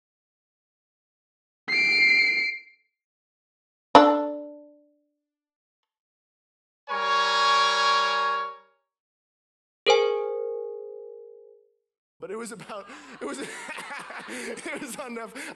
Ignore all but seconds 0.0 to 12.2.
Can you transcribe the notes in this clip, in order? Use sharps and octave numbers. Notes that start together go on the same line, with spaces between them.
C7 D7
D4 A4
G3 A#4 C#5 G#5 C#6
G#4 A#4 C5 G#5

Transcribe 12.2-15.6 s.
but it was about, it was, it was on Netflix.